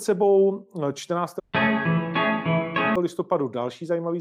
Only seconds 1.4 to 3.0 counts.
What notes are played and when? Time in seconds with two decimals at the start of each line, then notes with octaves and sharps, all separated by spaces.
1.55 A3 C#4 G#4 C#5
1.85 E3
2.15 A3 C#4 G#4 C#5
2.46 E3
2.76 A3 C#4 G#4 C#5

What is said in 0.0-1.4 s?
sebou 14.